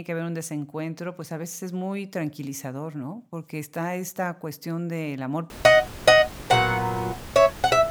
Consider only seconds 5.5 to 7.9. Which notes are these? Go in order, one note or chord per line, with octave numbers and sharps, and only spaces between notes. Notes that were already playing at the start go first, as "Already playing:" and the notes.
D#5 F#5
D#5 F#5
A#2 F#3 B3 F#5
C#5 E5
F#5
E5